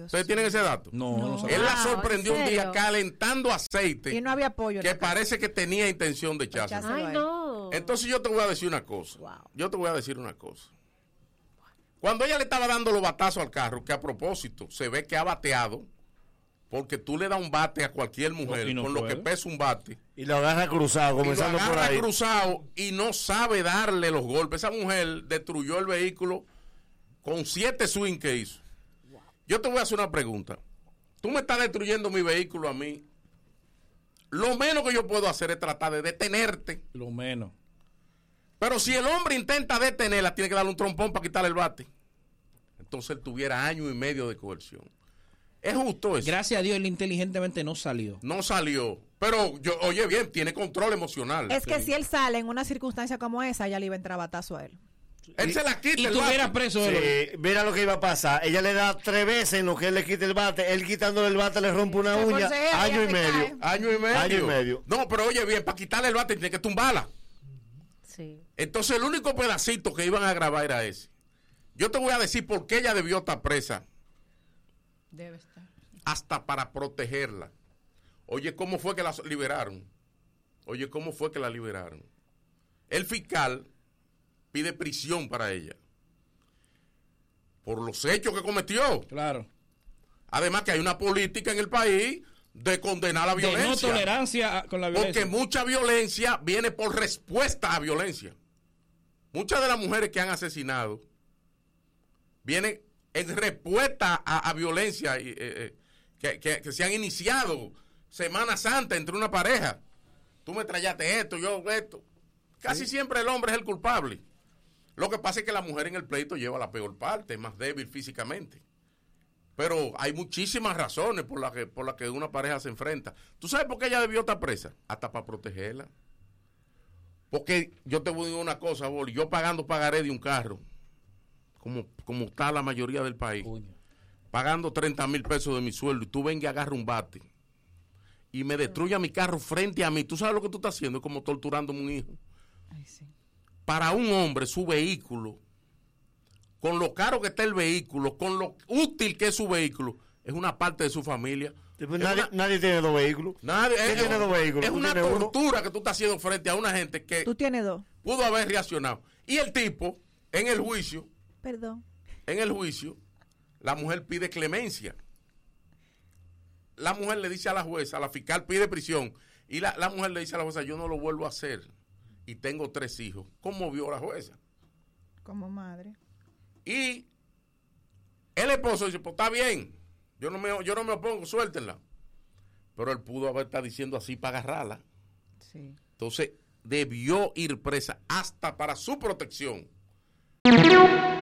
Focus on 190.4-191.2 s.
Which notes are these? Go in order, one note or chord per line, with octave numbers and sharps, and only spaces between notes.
B3
A#3
E3
E4
F#4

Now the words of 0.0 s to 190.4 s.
¿Ustedes tienen ese dato? No, no, sabía. Él la sorprendió ¿en un día calentando aceite. Y no había apoyo. que parece que tenía intención de echarse. Ay, no. Entonces yo te voy a decir una cosa. Wow. Yo te voy a decir una cosa. Cuando ella le estaba dando los batazos al carro, que a propósito se ve que ha bateado, porque tú le das un bate a cualquier mujer no con lo que pesa un bate, Y lo agarra cruzado, y lo comenzando por agarra ahí. cruzado y no sabe darle los golpes. Esa mujer destruyó el vehículo con siete swing que hizo. Yo te voy a hacer una pregunta. Tú me estás destruyendo mi vehículo a mí lo menos que yo puedo hacer es tratar de detenerte. Lo menos. Pero si el hombre intenta detenerla, tiene que darle un trompón para quitarle el bate. Entonces él tuviera año y medio de coerción. Es justo eso. Gracias a Dios, él inteligentemente no salió. No salió. Pero, yo, oye bien, tiene control emocional. Es que Sí. si él sale en una circunstancia como esa, ya le iba a entrar batazo a él. Él se la quita Y el tuviera bate. preso Sí, él. mira lo que iba a pasar. Ella le da tres veces en lo que él le quita el bate. Él quitándole el bate le rompe una Se uña. Año y medio. cae. Año y medio. Año y medio. No, pero oye bien, para quitarle el bate tiene que tumbarla. Sí. Entonces el único pedacito que iban a grabar era ese. Yo te voy a decir por qué ella debió estar presa. Debe estar. Hasta para protegerla. Oye, ¿cómo fue que la liberaron? Oye, ¿cómo fue que la liberaron? El fiscal pide prisión para ella. Por los hechos que cometió. Claro. Además que hay una política en el país de condenar la De no violencia. tolerancia a- con la violencia. Porque mucha violencia viene por respuesta a violencia. Muchas de las mujeres que han asesinado vienen en respuesta a, a violencia eh, eh, que, que- que se han iniciado Semana Santa entre una pareja. Tú me trayaste esto, yo esto. Casi siempre el hombre es el culpable. Lo que pasa es que la mujer en el pleito lleva la peor parte, es más débil físicamente. Pero hay muchísimas razones por las que, por las que una pareja se enfrenta. ¿Tú sabes por qué ella debió estar presa? Hasta para protegerla. Porque yo te voy a decir una cosa, Boli. Yo pagando pagaré de un carro, como, como está la mayoría del país, pagando 30 mil pesos de mi sueldo, y tú vengas y agarra un bate y me destruya mi carro frente a mí. ¿Tú sabes lo que tú estás haciendo? Es como torturándome un hijo. Para un hombre, su vehículo, con lo caro que está el vehículo, con lo útil que es su vehículo, es una parte de su familia. Nadie, una- nadie tiene dos vehículos. Nadie, ¿Quién es, tiene dos vehículos? es ¿Tú una uno? tortura que tú estás haciendo frente a una gente que Tú tienes dos. pudo haber reaccionado. Y el tipo, en el juicio, Perdón. en el juicio, la mujer pide clemencia. La mujer le dice a la jueza, la fiscal pide prisión. Y la, la mujer le dice a la jueza, yo no lo vuelvo a hacer. Y tengo tres hijos. ¿Cómo vio la jueza? Como madre. Y el esposo dice, pues está bien, yo no me, yo no me opongo, suéltenla. Pero él pudo haber estado diciendo así para agarrarla. Sí. Entonces, debió ir presa hasta para su protección.